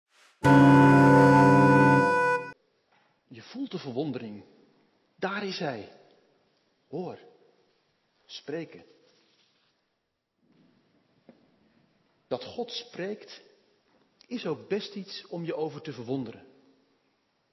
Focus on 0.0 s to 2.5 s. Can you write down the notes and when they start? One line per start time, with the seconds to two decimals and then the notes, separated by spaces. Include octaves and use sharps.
0.44 G2 C#3 F3 B4 A5